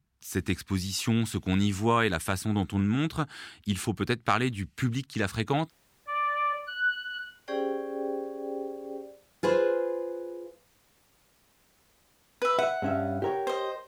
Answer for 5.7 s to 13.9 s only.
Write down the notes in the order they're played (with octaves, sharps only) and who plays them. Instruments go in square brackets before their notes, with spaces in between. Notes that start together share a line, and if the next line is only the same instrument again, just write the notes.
[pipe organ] D5
F#6
[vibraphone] C#4 G4 G#4 C5 D5 G5
[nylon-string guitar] F4 G#4 B4 C5
[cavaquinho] B4 E5
[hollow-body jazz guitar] E5 [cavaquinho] F#5
[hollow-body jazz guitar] G2 C#4 E5
G4 A#4 C#5
[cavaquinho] C5 D#5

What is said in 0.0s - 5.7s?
cette exposition, ce qu'on y voit et la façon dont on le montre, il faut peut-être parler du public qui la fréquente.